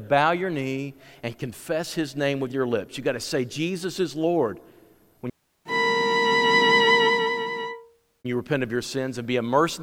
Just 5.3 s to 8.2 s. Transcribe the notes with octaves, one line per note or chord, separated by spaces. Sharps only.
A#4 B5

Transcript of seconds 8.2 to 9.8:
you repent of your sins and be immersed in